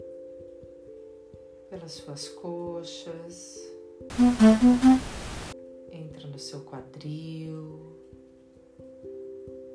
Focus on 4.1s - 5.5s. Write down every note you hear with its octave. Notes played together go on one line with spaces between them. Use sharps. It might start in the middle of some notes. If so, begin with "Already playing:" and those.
B3
A3
B3
C4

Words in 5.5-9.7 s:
entra no seu quadril,